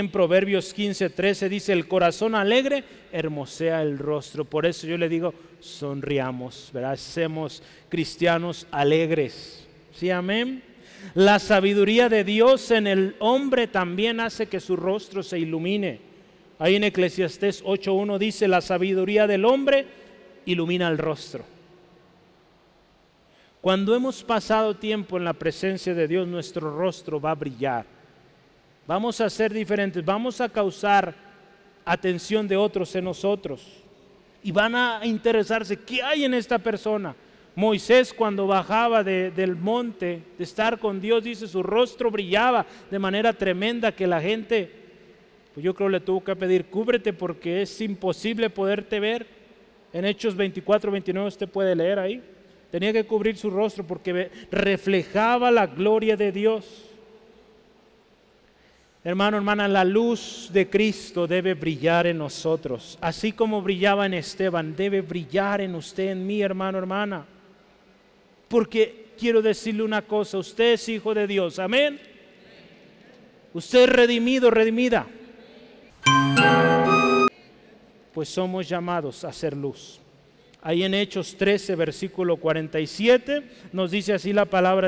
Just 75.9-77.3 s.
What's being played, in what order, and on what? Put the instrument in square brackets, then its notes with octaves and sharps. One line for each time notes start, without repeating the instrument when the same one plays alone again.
[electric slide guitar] C#3 [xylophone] C6 D7 [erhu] G6
[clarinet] E3 [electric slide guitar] B3 C4 G#4 [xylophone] F6 E7 F7
[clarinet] G4 [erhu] D#6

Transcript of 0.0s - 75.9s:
en Proverbios 15, 13 dice, el corazón alegre hermosea el rostro. Por eso yo le digo, sonriamos, ¿verdad? Seamos cristianos alegres. ¿Sí, amén? La sabiduría de Dios en el hombre también hace que su rostro se ilumine. Ahí en Eclesiastés 8.1 dice, la sabiduría del hombre ilumina el rostro. Cuando hemos pasado tiempo en la presencia de Dios, nuestro rostro va a brillar. Vamos a ser diferentes, vamos a causar atención de otros en nosotros. Y van a interesarse, ¿qué hay en esta persona? Moisés cuando bajaba del monte de estar con Dios, dice, su rostro brillaba de manera tremenda que la gente, pues yo creo le tuvo que pedir, cúbrete porque es imposible poderte ver. En Hechos 24, 29 usted puede leer ahí. Tenía que cubrir su rostro porque reflejaba la gloria de Dios. Hermano, hermana, la luz de Cristo debe brillar en nosotros. Así como brillaba en Esteban, debe brillar en usted, en mí, hermano, hermana. Porque quiero decirle una cosa, usted es hijo de Dios, amén. Usted es redimido, redimida.